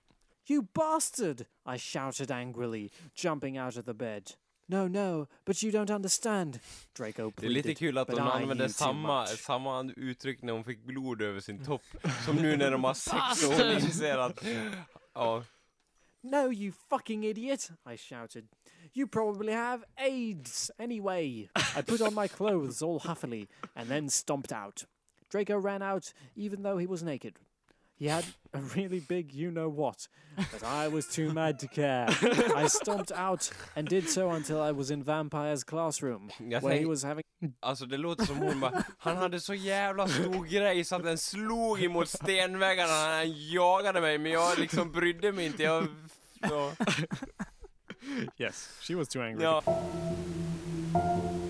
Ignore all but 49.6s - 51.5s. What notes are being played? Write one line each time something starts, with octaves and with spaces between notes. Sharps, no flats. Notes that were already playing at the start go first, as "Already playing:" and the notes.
F2 E5
E3
F2
E3
E3
E3
F2 F5
F2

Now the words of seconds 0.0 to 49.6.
You bastard! I shouted angrily, jumping out of the bed. No, no, but you don't understand, Draco pleaded. Det är lite kul att but hon I använde knew too samma, samma uttryck när hon fick blod över sin topp Som nu när de har sex och hon inser att Ja, No, you fucking idiot! I shouted. You probably have AIDS anyway. I put on my clothes all huffily and then stomped out. Draco ran out even though he was naked. He had a really big you know what, but I was too mad to care. I stomped out and did so until I was in Vampire's classroom, Jag where he was having. Alltså det låter som hon bara, han hade så jävla stor grej så att den slog emot stenväggarna, han jagade mig men jag liksom brydde mig inte, jag... Ja. Yes, she was too angry Ja.